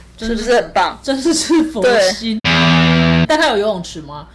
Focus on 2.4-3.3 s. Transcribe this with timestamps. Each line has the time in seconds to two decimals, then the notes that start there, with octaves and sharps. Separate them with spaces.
2.45 E2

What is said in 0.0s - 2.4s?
是不是很棒？真是是佛心。